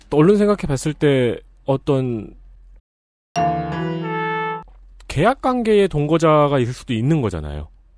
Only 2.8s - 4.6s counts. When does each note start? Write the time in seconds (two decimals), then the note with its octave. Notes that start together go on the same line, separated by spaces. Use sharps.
3.36 D#2 D3 E3 F5
3.72 E3 F#3 B4
4.03 A4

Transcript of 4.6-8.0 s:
계약 관계의 동거자가 있을 수도 있는 거잖아요.